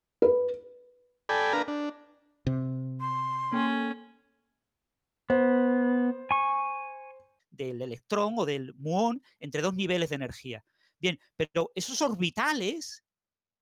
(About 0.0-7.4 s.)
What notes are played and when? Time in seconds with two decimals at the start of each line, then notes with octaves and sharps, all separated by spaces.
0.22 B4
1.29 A4 D5 G5 G#5 B5
1.53 D4 A#4 B4 F5 A#5
1.68 D4
2.47 C3
3.00 C6
3.53 A#3 C#4 A4 G5
5.30 B3 C5
6.31 G#5 C#6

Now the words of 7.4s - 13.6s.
del electrón o del muón entre dos niveles de energía. Bien, pero esos orbitales,